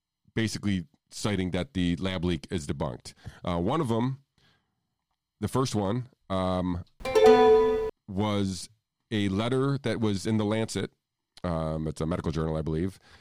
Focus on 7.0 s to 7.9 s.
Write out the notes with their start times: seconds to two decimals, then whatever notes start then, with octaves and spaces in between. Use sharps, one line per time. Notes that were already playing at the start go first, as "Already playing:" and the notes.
7.05 C4
7.15 A4
7.26 B3